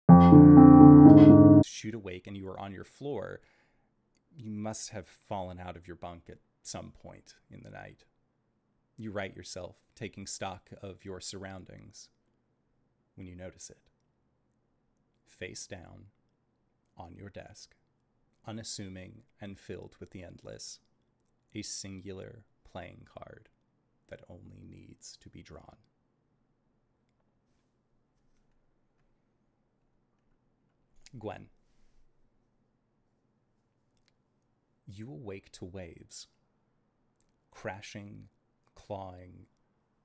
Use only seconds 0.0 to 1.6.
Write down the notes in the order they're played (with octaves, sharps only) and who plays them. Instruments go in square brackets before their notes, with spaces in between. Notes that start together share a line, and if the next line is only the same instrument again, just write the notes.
[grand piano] F2
D3
C4
D3
G#2
G#2